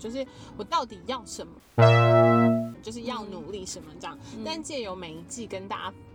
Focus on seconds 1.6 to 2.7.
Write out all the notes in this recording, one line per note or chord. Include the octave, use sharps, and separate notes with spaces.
A#2 E5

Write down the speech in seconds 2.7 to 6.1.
就是要努力什么这样。但借由每一季跟大